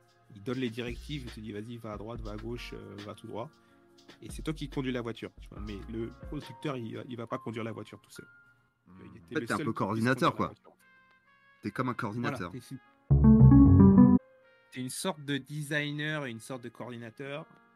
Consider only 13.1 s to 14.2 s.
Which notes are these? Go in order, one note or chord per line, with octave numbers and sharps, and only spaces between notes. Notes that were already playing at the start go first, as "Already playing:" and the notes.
C#2
A3
C2
C#4
F#1
G3
B3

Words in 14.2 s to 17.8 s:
une sorte de designer et une sorte de coordinateur.